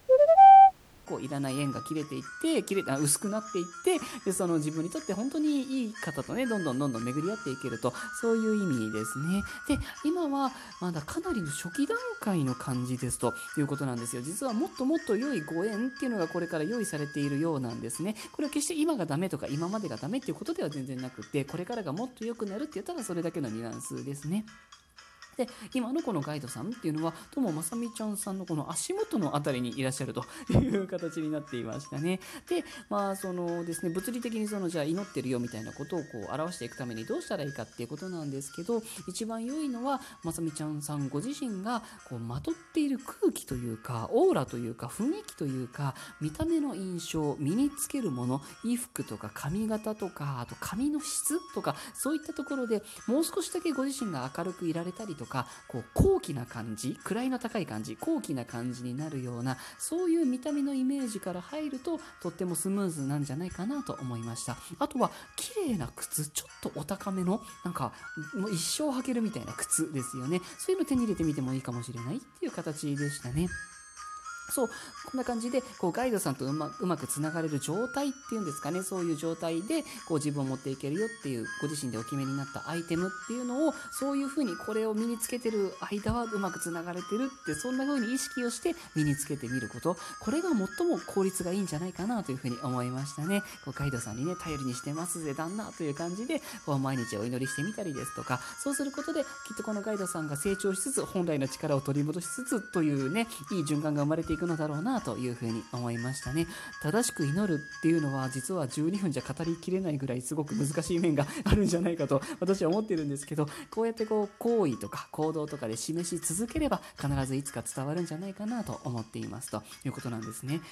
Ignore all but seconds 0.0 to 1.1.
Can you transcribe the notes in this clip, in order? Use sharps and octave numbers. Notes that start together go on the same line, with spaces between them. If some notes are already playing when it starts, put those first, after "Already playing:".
C5
D5
E5
G5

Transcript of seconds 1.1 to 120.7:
こう、いらない縁が切れていって、切れあ薄くなっていって、で、その自分にとって本当にいい方とね、どんどんどんどん巡り合っていけると、そういう意味ですね。で、今はまだかなりの初期段階の感じですということなんですよ。実はもっともっと良いご縁っていうのがこれから用意されているようなんですね。これは決して今がダメとか今までがダメっていうことでは全然なくて、これからがもっと良くなるって言ったらそれだけのニュアンスですね。で、今のこのガイドさんっていうのは、ともまさみちゃんさんのこの足元のあたりにいらっしゃると いう形になっていましたね。で、まあ、そのですね、物理的にその、じゃあ祈ってるよみたいなことをこう表していくためにどうしたらいいかっていうことなんですけど、一番良いのは、まさみちゃんさんご自身がこうまとっている空気というか、オーラというか、雰囲気というか、見た目の印象、身につけるもの、衣服とか髪型とか、あと髪の質とか、そういったところでもう少しだけご自身が明るくいられたりとか、とか、こう、高貴な感じ、位の高い感じ、高貴な感じになるような、そういう見た目のイメージから入ると、とってもスムーズなんじゃないかなと思いました。あとは、綺麗な靴、ちょっとお高めの、なんか、もう一生履けるみたいな靴ですよね。そういうの手に入れてみてもいいかもしれないっていう形でしたね。そう、こんな感じで、こう、ガイドさんとうまうまくつながれる状態っていうんですかね、そういう状態で、こう、自分を持っていけるよっていう、ご自身でお決めになったアイテムっていうのを、そういうふうに、これを身につけてる間はうまくつながれてるって、そんな風に意識をして身につけてみること、これが最も効率がいいんじゃないかなというふうに思いましたね。こう、ガイドさんにね、頼りにしてますぜ、旦那という感じで、こう、毎日お祈りしてみたりですとか、そうすることで、きっとこのガイドさんが成長しつつ、本来の力を取り戻しつつというね、いい循環が生まれていくいくのだろうなというふうに思いましたね。正しく祈るっていうのは実は12分じゃ語りきれないぐらいすごく難しい面があるんじゃないかと私は思ってるんですけど、こうやってこう行為とか行動とかで示し続ければ必ずいつか伝わるんじゃないかなと思っていますということなんですね。